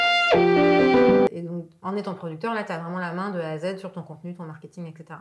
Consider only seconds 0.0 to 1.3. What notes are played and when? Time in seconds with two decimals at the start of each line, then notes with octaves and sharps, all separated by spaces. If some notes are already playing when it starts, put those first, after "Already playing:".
Already playing: F5
0.33 F3 G4
0.56 D4
0.79 C4
0.94 B3
1.08 G3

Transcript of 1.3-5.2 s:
Et donc en étant producteur, là, tu as vraiment la main de A à Z sur ton contenu, ton marketing, etc.